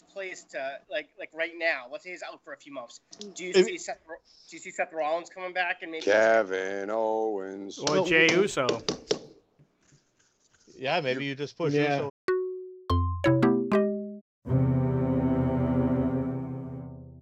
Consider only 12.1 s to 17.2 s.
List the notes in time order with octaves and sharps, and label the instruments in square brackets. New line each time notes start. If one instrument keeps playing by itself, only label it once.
[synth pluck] F#4
F2 C6
C3 E4 C#5
A3 B3 E4 G4
G#3 G4 D#5
[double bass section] E2 C3